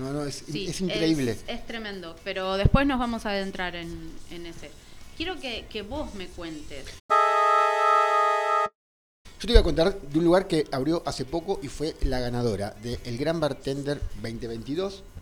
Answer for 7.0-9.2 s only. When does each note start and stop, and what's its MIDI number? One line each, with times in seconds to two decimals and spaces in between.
7.10 8.65 68
7.10 8.65 69
7.10 8.65 75
7.10 8.65 76